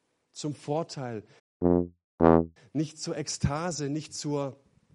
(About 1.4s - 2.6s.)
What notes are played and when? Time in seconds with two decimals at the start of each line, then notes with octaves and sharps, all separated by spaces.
1.62 F2
2.20 E2